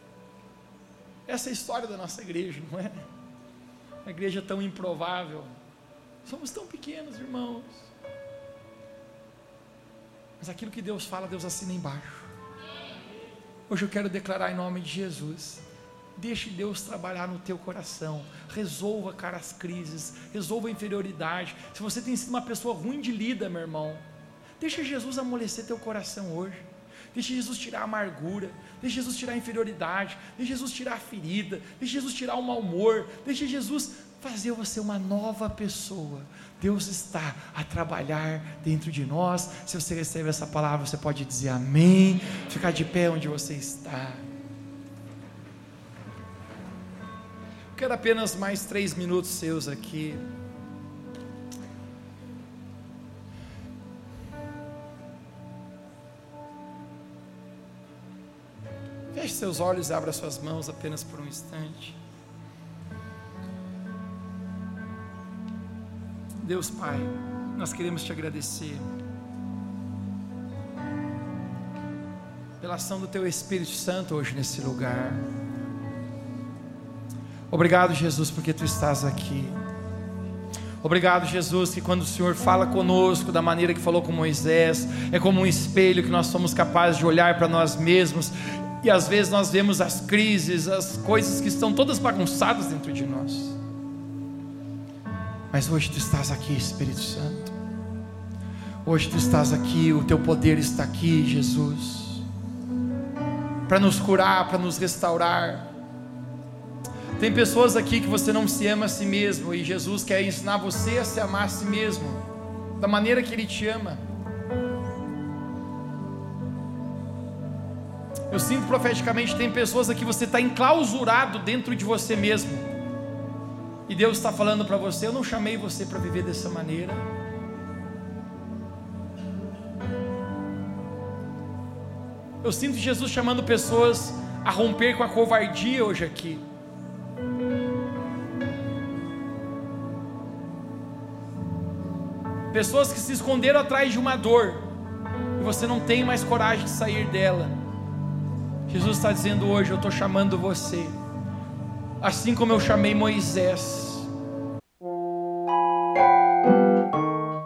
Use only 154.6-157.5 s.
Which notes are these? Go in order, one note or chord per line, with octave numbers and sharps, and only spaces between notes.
F3
G#5 B5
C#5 F#5 G5 B5 C7
G3 B3
D#3 A3 C#6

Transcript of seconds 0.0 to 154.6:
Essa é a história da nossa igreja, não é? Uma igreja tão improvável. Somos tão pequenos, irmãos. Mas aquilo que Deus fala, Deus assina embaixo. Hoje eu quero declarar em nome de Jesus. Deixe Deus trabalhar no teu coração. Resolva, cara, as crises. Resolva a inferioridade. Se você tem sido uma pessoa ruim de lida, meu irmão, deixa Jesus amolecer teu coração hoje. Deixa Jesus tirar a amargura, deixa Jesus tirar a inferioridade, deixa Jesus tirar a ferida, deixa Jesus tirar o mau humor, deixa Jesus fazer você uma nova pessoa. Deus está a trabalhar dentro de nós. Se você recebe essa palavra, você pode dizer amém, ficar de pé onde você está. Quero apenas mais três minutos seus aqui. Seus olhos e abra suas mãos apenas por um instante. Deus Pai, nós queremos te agradecer pela ação do Teu Espírito Santo hoje nesse lugar. Obrigado, Jesus, porque Tu estás aqui. Obrigado, Jesus, que quando o Senhor fala conosco da maneira que falou com Moisés, é como um espelho que nós somos capazes de olhar para nós mesmos e às vezes nós vemos as crises, as coisas que estão todas bagunçadas dentro de nós. Mas hoje tu estás aqui, Espírito Santo. Hoje tu estás aqui, o teu poder está aqui, Jesus, para nos curar, para nos restaurar. Tem pessoas aqui que você não se ama a si mesmo e Jesus quer ensinar você a se amar a si mesmo, da maneira que Ele te ama. Eu sinto profeticamente tem pessoas aqui você está enclausurado dentro de você mesmo. E Deus está falando para você: eu não chamei você para viver dessa maneira. Eu sinto Jesus chamando pessoas a romper com a covardia hoje aqui. Pessoas que se esconderam atrás de uma dor e você não tem mais coragem de sair dela. Jesus está dizendo hoje: Eu estou chamando você assim como eu chamei Moisés,